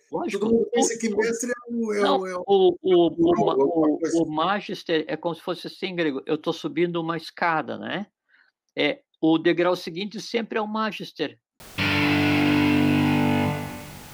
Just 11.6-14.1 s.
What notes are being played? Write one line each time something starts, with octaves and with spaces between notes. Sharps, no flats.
G2 D3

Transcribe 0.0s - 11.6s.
Lógico. Todo mundo pensa que mestre é o. É não, é o, o, o, o, o, o magister é como se fosse assim, grego. Eu estou subindo uma escada, né? É, o degrau seguinte sempre é o magister